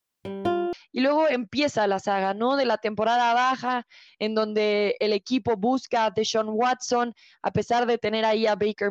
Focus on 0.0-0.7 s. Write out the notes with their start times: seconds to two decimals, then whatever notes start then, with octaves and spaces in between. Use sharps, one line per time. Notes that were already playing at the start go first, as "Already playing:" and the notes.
0.25 G3
0.45 F4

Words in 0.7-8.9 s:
y luego empieza la saga, ¿no? De la temporada baja en donde el equipo busca a Deshaun Watson a pesar de tener ahí a Baker